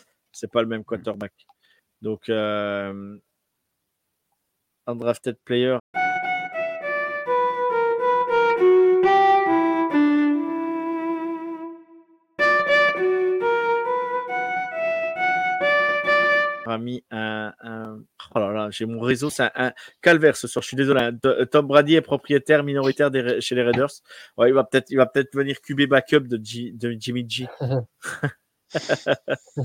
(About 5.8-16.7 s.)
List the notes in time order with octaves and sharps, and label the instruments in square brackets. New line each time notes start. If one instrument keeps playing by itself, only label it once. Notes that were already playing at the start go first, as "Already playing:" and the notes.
[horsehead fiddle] F#5
F#5
E5
D5
B4
A#4
B4
A#4
F#4
G4
E4
D4
E4
D5
D5
F#4
A#4
B4
F#5
E5
F#5
D5
D5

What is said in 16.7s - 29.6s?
a mis un. Oh là là, j'ai mon réseau, c'est un, calvaire ce soir. Je suis désolé. Hein. Tom Brady est propriétaire minoritaire chez les Raiders. Ouais, il va peut-être, il va peut-être venir cuber backup de, de Jimmy G.